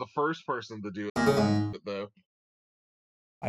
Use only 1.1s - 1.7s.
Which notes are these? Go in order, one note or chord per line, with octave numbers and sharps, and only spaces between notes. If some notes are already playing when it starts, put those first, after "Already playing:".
A#2
C#3
G#2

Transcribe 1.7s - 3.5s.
it though. I